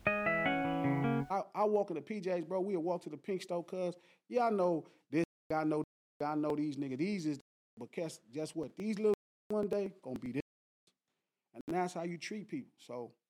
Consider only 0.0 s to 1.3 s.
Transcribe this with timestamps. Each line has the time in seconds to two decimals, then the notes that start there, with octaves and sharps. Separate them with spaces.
0.07 G#3 D#5
0.26 E3 E5
0.46 C#4 F#5
0.64 E3
0.84 C#3
1.04 A#3